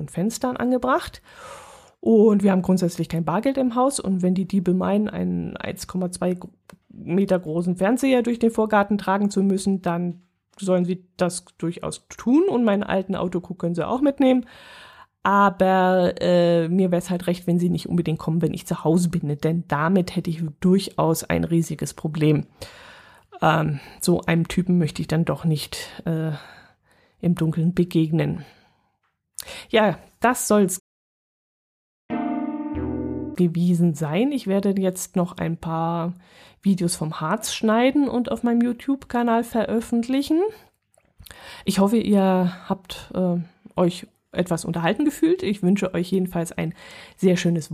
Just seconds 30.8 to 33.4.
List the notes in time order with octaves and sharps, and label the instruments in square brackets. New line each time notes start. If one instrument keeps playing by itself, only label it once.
[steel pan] A#3 A4 [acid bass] C4 [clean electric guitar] D4 D#4
[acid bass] E2 [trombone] B2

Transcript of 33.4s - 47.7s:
gewesen sein. Ich werde jetzt noch ein paar Videos vom Harz schneiden und auf meinem YouTube-Kanal veröffentlichen. Ich hoffe, ihr habt äh, euch etwas unterhalten gefühlt. Ich wünsche euch jedenfalls ein sehr schönes